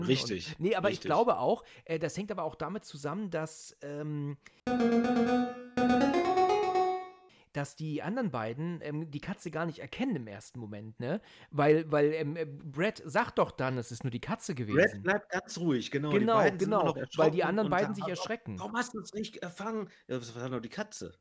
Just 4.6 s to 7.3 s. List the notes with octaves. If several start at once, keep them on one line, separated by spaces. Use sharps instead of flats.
B3
A#3
A#3
B3
A#3
B3
B3
B3
C#4
F4
F#4
F#4
G#4
F#4
F#4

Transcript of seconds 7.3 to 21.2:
dass die anderen beiden ähm, die Katze gar nicht erkennen im ersten Moment, ne? Weil, weil ähm, äh, Brad sagt doch dann, es ist nur die Katze gewesen. Brad bleibt ganz ruhig, genau. Genau, genau, weil die anderen beiden sich erschrecken. Warum hast du uns nicht erfangen? Das war nur die Katze.